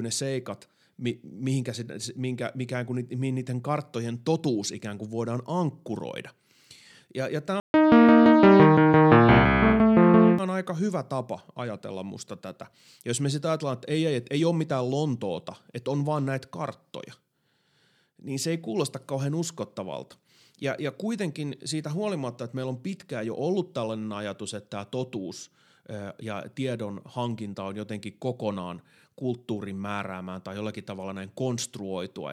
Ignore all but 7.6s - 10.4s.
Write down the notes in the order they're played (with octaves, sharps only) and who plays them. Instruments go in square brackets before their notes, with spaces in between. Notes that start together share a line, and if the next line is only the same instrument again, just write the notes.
[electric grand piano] D#4
A#3
D#4
D#4
G3
D#3
D#3
D#3
A#2
C2
C2
A3
A3
F3
A3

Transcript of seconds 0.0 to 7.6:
ne seikat, mihinkä, minkä, mikä, kuin niiden karttojen totuus ikään kuin voidaan ankkuroida. Ja, ja tämä